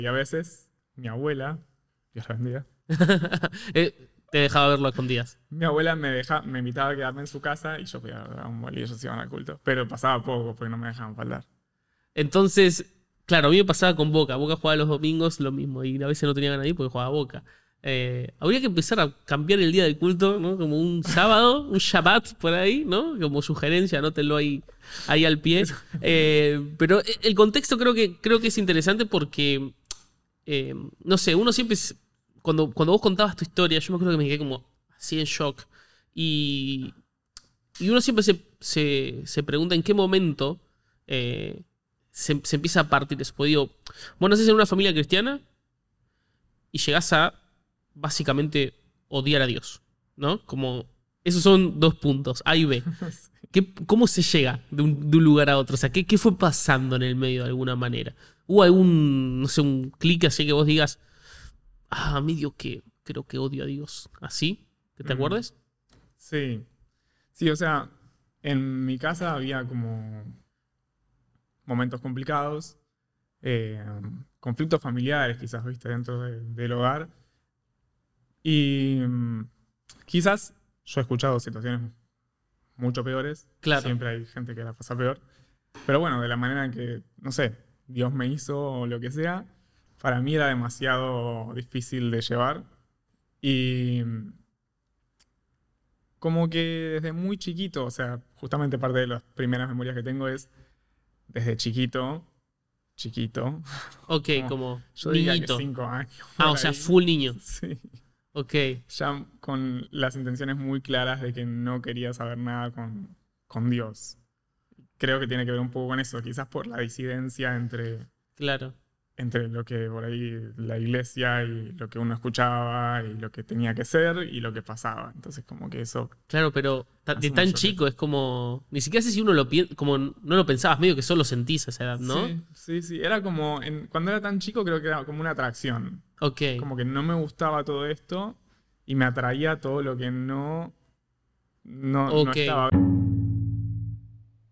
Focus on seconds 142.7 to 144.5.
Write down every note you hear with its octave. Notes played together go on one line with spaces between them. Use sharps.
A1 F#2 B3 C#4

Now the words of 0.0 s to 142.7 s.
Y a veces, mi abuela, Dios la bendiga, Eh, te dejaba verlo a escondidas. mi abuela me, deja, me invitaba a quedarme en su casa y yo podía ver Dragon Ball y ellos iban al culto. Pero pasaba poco porque no me dejaban faltar. Entonces, claro, a mí me pasaba con Boca. Boca jugaba los domingos lo mismo y a veces no tenía ganas de ir porque jugaba Boca. Eh, habría que empezar a cambiar el día del culto, ¿no? Como un sábado, un Shabbat por ahí, ¿no? Como sugerencia, anótenlo ahí, ahí al pie. Eh, pero el contexto creo que, creo que es interesante porque, eh, no sé, uno siempre, cuando, cuando vos contabas tu historia, yo me acuerdo que me quedé como así en shock. Y, y uno siempre se, se, se pregunta en qué momento eh, se, se empieza a partir eso. Pues digo, vos nacés en una familia cristiana y llegás a básicamente odiar a Dios. ¿no? Como, esos son dos puntos, A y B. ¿Qué- ¿Cómo se llega de un, de un lugar a otro? O sea, ¿qué, ¿qué fue pasando en el medio de alguna manera? ¿Hubo algún, no sé, un clic así que vos digas, ah, medio que creo que odio a Dios? ¿Así? ¿Que te Mm. acuerdes? Sí. Sí, o sea, en mi casa había como momentos complicados, eh, conflictos familiares quizás, viste, dentro de- del hogar. Y mm, quizás yo he escuchado situaciones mucho peores. Claro. Siempre hay gente que la pasa peor. Pero bueno, de la manera en que, no sé, Dios me hizo o lo que sea, para mí era demasiado difícil de llevar. Y como que desde muy chiquito, o sea, justamente parte de las primeras memorias que tengo es desde chiquito, chiquito, Ok, Como- como yo diría que niñito. cinco años. Ah, o sea, ahí. full niño. Sí, Ok, ya con las intenciones muy claras de que no quería saber nada con, con Dios. Creo que tiene que ver un poco con eso, quizás por la disidencia entre, claro. Entre lo que por ahí la iglesia y lo que uno escuchaba y lo que tenía que ser y lo que pasaba. Entonces como que eso Claro, pero de tan chico es como. Ni siquiera sé si uno lo piensa. Como no lo pensabas, medio que solo sentís a esa edad, ¿no? Sí, sí, sí. Era como, en- cuando era tan chico creo que era como una atracción. Ok. Como que no me gustaba todo esto y me atraía todo lo que no, no, estaba